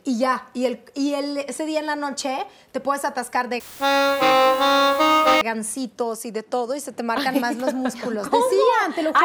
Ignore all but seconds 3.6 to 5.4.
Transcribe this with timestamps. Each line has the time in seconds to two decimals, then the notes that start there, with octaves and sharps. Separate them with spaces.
3.82 C#4
4.21 D#3 C4
4.61 C#4
5.00 D#4
5.26 C4 D#4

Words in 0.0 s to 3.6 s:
Y ya, y, el, y el, ese día en la noche te puedes atascar de